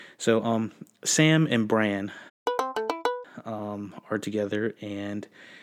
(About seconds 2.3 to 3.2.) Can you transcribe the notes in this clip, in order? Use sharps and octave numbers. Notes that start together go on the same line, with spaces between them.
B4
C4
A3
E4
B4